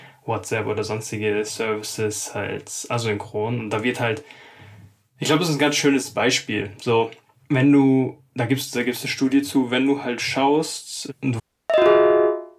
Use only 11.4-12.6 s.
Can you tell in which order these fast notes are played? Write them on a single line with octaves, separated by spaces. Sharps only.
E5 D#5 F#4 F4 G#4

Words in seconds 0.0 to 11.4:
WhatsApp oder sonstige Services halt asynchron. Und da wird halt, ich glaube, das ist ein ganz schönes Beispiel. So, wenn du, da gibt's, da gibt's eine Studie zu, wenn du halt schaust und du